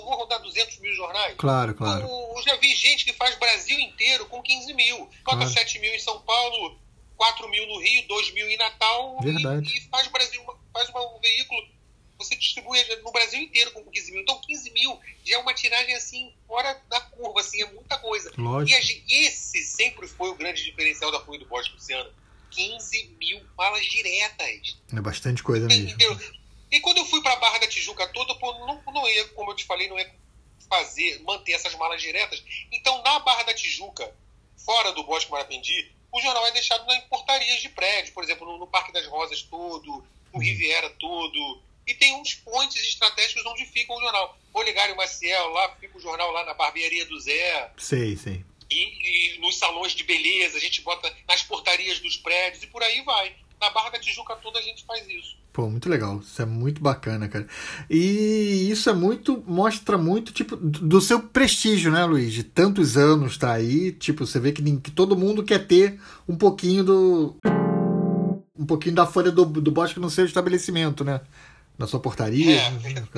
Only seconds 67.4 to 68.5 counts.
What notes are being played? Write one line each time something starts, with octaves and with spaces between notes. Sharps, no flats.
C#3 F3 G3 A3